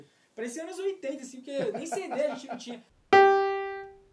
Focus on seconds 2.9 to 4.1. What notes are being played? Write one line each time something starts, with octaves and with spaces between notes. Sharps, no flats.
G4